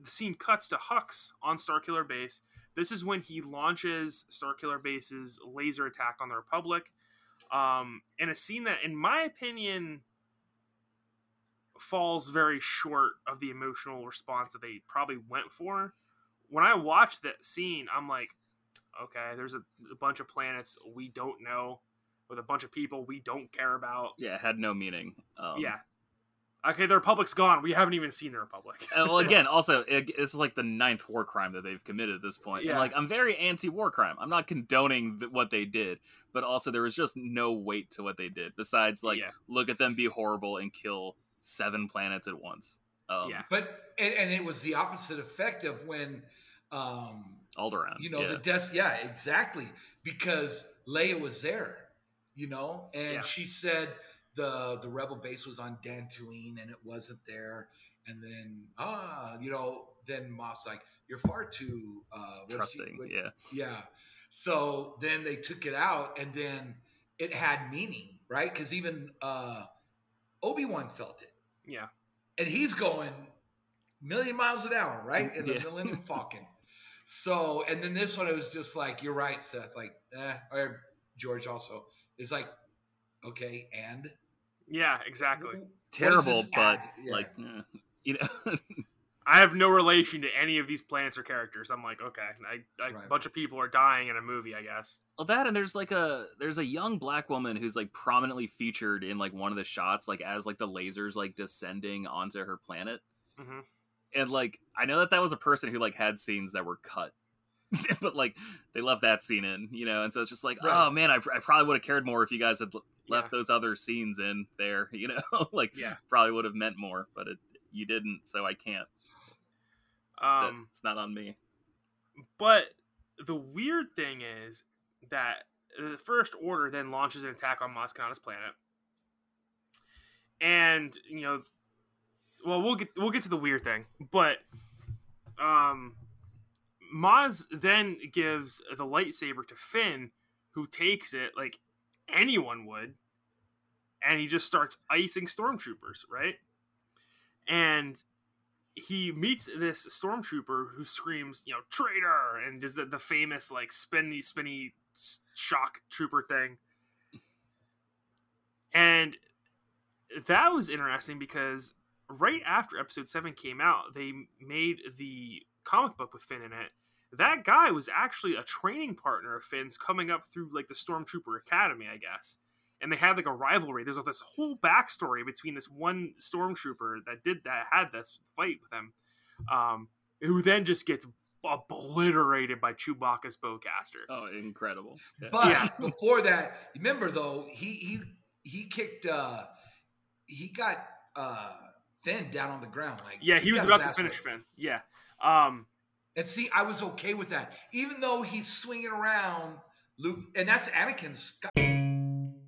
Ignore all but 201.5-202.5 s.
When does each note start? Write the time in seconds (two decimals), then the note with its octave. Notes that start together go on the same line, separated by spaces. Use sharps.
201.57 C#3